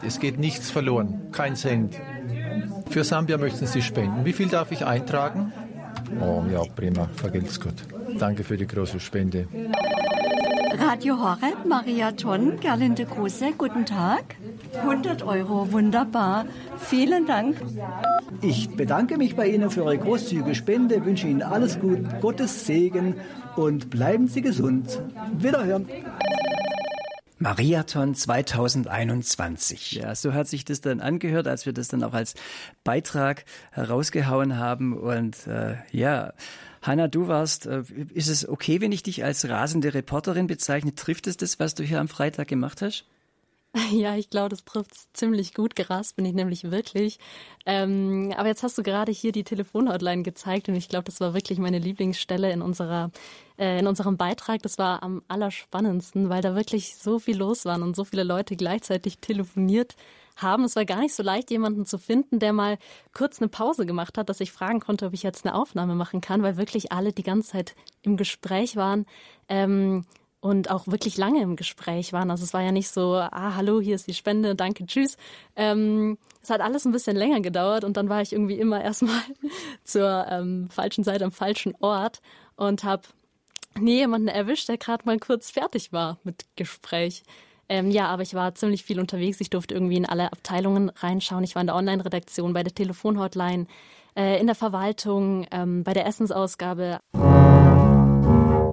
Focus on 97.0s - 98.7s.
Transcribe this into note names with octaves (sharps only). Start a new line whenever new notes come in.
F1 C#3
C#2
D#2 G#2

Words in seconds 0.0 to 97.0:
Es geht nichts verloren, kein Cent. Für Sambia möchten Sie spenden. Wie viel darf ich eintragen? Oh ja, prima, vergelt's gut. Danke für die große Spende. Radio Horeb, Maria Tonn, Gerlinde Kruse, guten Tag. 100 Euro, wunderbar. Vielen Dank. Ich bedanke mich bei Ihnen für Ihre großzügige Spende, wünsche Ihnen alles gut, Gottes Segen und bleiben Sie gesund. Wiederhören. Mariathon 2021. Ja, so hat sich das dann angehört, als wir das dann auch als Beitrag herausgehauen haben. Und äh, ja, Hanna, du warst, äh, ist es okay, wenn ich dich als rasende Reporterin bezeichne? Trifft es das, was du hier am Freitag gemacht hast? Ja, ich glaube, das trifft ziemlich gut. Gerast bin ich nämlich wirklich. Ähm, aber jetzt hast du gerade hier die Telefonhotline gezeigt und ich glaube, das war wirklich meine Lieblingsstelle in unserer äh, in unserem Beitrag. Das war am allerspannendsten, weil da wirklich so viel los war und so viele Leute gleichzeitig telefoniert haben. Es war gar nicht so leicht, jemanden zu finden, der mal kurz eine Pause gemacht hat, dass ich fragen konnte, ob ich jetzt eine Aufnahme machen kann, weil wirklich alle die ganze Zeit im Gespräch waren. Ähm, und auch wirklich lange im Gespräch waren. Also es war ja nicht so, ah, hallo, hier ist die Spende, danke, tschüss. Ähm, es hat alles ein bisschen länger gedauert und dann war ich irgendwie immer erstmal zur ähm, falschen Zeit am falschen Ort und habe nie jemanden erwischt, der gerade mal kurz fertig war mit Gespräch. Ähm, ja, aber ich war ziemlich viel unterwegs. Ich durfte irgendwie in alle Abteilungen reinschauen. Ich war in der Online-Redaktion, bei der Telefonhotline, äh, in der Verwaltung, ähm, bei der Essensausgabe.